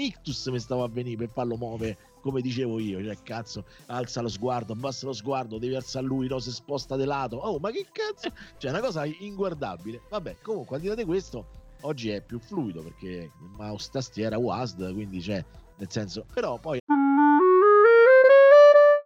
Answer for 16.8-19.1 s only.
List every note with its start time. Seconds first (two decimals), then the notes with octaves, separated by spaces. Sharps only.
16.90 D4
16.95 C#4
17.18 D4
17.39 F#4
17.62 G#4
17.85 A#4
18.06 C5
18.24 C5
18.29 C#5
18.52 D5
18.74 D5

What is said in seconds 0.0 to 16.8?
ictus mi stava a venire per farlo muovere come dicevo io. Cioè, cazzo, alza lo sguardo, abbassa lo sguardo, devi alzare lui, no, si sposta di lato. Oh, ma che cazzo? Cioè, una cosa inguardabile. Vabbè, comunque, al di là di questo, oggi è più fluido perché il mouse tastiera WASD, quindi c'è nel senso. Però poi